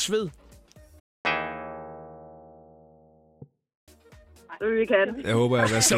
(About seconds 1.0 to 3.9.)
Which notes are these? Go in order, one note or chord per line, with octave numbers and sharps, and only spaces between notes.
D#2 E3 D#4 G#4 E5 G5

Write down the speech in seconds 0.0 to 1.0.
sved?